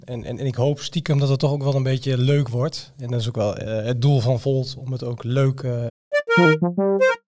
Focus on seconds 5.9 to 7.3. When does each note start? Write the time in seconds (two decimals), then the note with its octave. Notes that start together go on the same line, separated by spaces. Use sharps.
6.14 D5
6.29 A#4
6.37 F3
6.45 D#3
6.62 F3
6.77 G3
7.01 C5
7.09 A#4